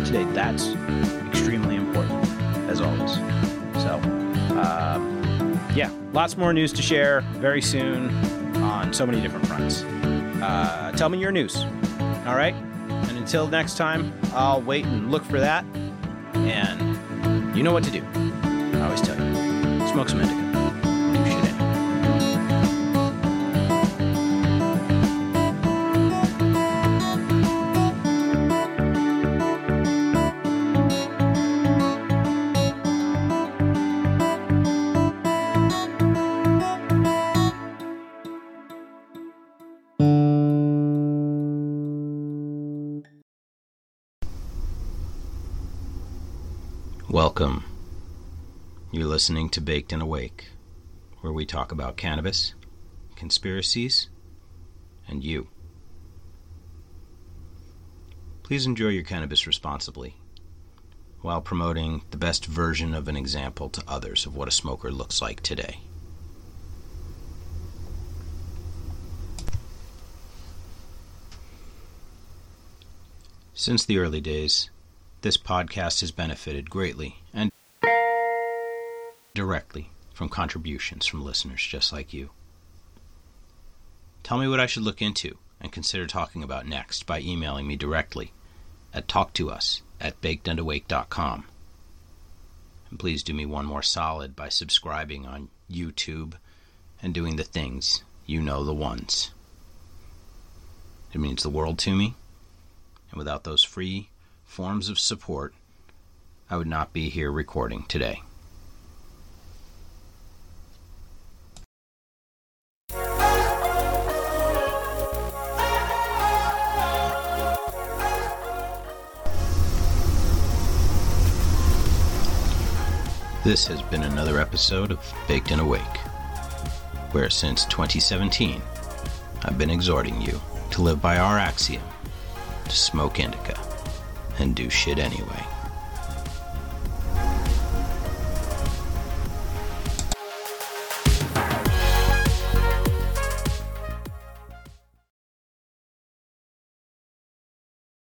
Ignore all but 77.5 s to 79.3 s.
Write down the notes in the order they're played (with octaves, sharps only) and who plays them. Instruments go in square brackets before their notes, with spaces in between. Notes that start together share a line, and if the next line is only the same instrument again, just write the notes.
[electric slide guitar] A#4 F5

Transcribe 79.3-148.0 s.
directly from contributions from listeners just like you. Tell me what I should look into and consider talking about next by emailing me directly at talktous at bakedandawake.com. And please do me one more solid by subscribing on YouTube and doing the things you know the ones. It means the world to me, and without those free forms of support, I would not be here recording today. This has been another episode of Baked and Awake, where since 2017, I've been exhorting you to live by our axiom to smoke indica and do shit anyway.